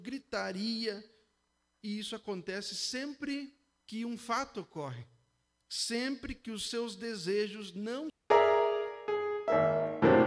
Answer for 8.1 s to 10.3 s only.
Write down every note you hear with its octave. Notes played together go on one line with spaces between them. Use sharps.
G#4 A#4 D5 E5 A#5
G#4
G#1 A#3 E5
A2 C3 F#3 A#3 C4 D4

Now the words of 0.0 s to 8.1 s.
gritaria, e isso acontece sempre que um fato ocorre, sempre que os seus desejos não